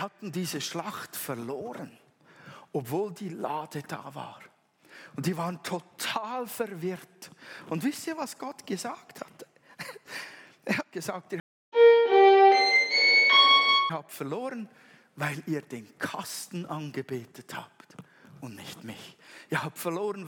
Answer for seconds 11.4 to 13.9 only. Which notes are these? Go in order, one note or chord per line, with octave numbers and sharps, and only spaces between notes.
A#4
G4
C7
C#7
C#6